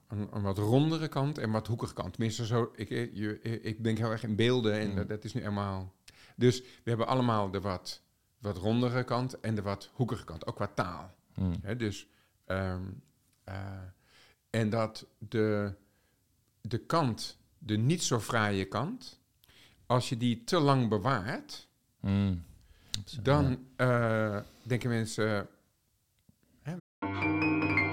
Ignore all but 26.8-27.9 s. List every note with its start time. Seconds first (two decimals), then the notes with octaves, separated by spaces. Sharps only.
27.02 G2
27.22 D#3 D7
27.42 D#3 D#7
27.62 G2 D#7
27.70 D7
27.77 C7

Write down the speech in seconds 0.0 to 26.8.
een, een wat rondere kant en wat hoekige kant. Tenminste, zo, ik, ik, je- ik denk heel erg in beelden en Mm. dat, dat is nu eenmaal... Dus we hebben allemaal de wat, wat rondere kant en de wat hoekige kant, ook qua taal. Hè, dus, ehm, eh, en dat de, de kant, de niet zo fraaie kant, als je die te lang bewaart. Zo, dan eh, denken mensen, hè,